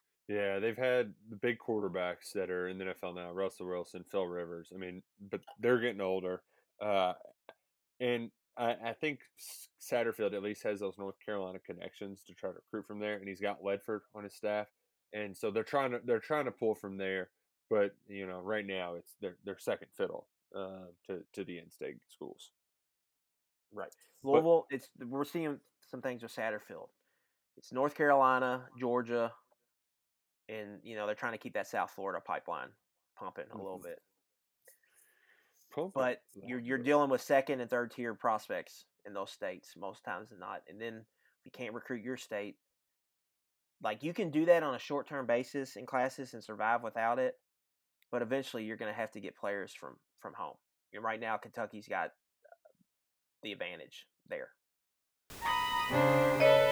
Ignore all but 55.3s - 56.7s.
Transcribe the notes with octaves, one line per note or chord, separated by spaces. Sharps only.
A#5 B5 D#6
C#3 D4 C5
A4 B4 C#5 D#5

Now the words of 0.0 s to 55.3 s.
Yeah, they've had the big quarterbacks that are in the NFL now: Russell Wilson, Phil Rivers. I mean, but they're getting older, uh, and I, I think Satterfield at least has those North Carolina connections to try to recruit from there, and he's got Ledford on his staff, and so they're trying to they're trying to pull from there. But you know, right now it's their their second fiddle uh, to to the in-state schools. Right. Louisville, it's we're seeing some things with Satterfield. It's North Carolina, Georgia, and you know they're trying to keep that South Florida pipeline pumping a little Mhm. bit. Pumping. But you're you're dealing with second and third tier prospects in those states most times than not. And then if you can't recruit your state, like you can do that on a short term basis in classes and survive without it. But eventually you're going to have to get players from from home. And right now Kentucky's got uh, the advantage there.